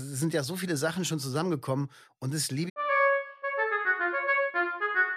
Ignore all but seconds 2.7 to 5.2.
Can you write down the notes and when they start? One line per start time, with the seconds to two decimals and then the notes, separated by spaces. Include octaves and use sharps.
2.78 D5
2.89 C#5
3.44 C#5
3.58 A4
3.71 G#4
3.86 F#4
4.00 F4
4.13 C#5
4.27 C#5
4.55 F4
4.81 G#4
4.96 F#4